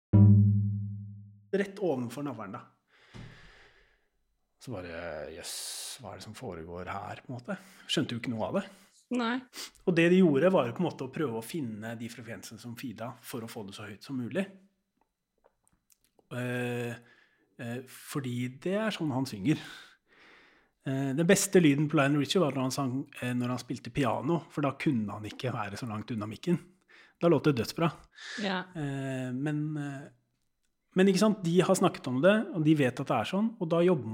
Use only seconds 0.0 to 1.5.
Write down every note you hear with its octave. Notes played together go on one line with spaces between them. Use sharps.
G#2 G3